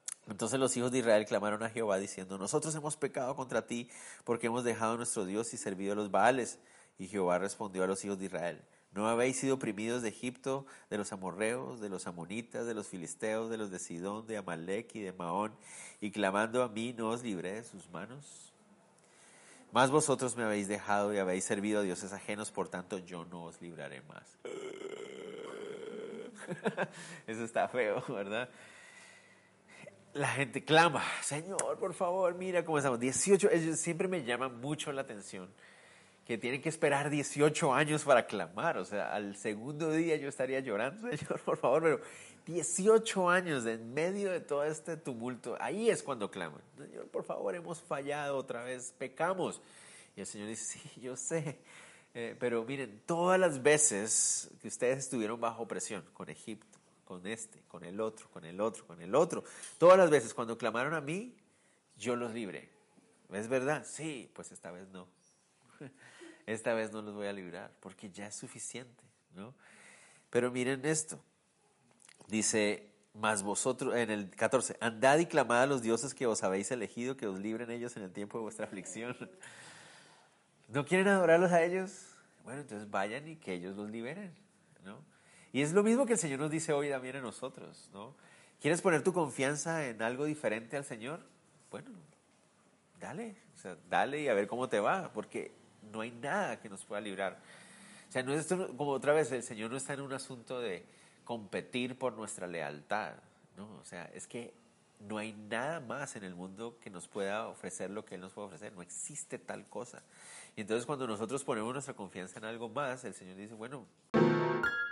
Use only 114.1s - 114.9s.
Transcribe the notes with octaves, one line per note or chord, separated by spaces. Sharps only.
B2 D#3 F3 A3
F6 G#6